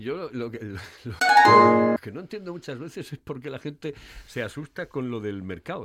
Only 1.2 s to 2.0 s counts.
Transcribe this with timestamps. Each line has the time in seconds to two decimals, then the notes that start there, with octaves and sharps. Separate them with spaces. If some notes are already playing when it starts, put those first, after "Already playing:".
1.21 F#5
1.29 G#5
1.37 A#5
1.45 A#2 G#3 D#4 G#4 C6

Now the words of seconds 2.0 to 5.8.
que no entiendo muchas veces es por qué la gente se asusta con lo del mercado.